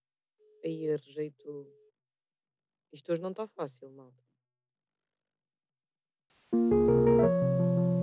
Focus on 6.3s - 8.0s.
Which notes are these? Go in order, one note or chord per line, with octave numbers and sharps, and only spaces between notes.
A#3 F4
C#2 G#4
C3 A#4
A#3 A#4
E5
F3 C#5
C3
F3
F3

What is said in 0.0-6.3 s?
Aí, rejeito. Isto hoje não está fácil, malta.